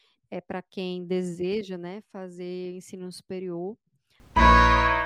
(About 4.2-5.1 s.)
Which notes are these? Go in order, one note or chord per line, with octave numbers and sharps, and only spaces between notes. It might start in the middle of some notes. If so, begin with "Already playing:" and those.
A#1 D#4 E4 B4 C#5 B5